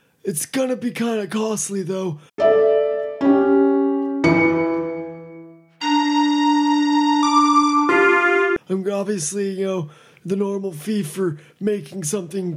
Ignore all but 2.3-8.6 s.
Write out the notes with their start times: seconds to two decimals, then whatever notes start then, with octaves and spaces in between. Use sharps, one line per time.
2.38 A4 D5 E5
3.21 C#4 G4
4.24 E3 C#7
5.81 D4 A#5
7.23 D6
7.89 F4 G4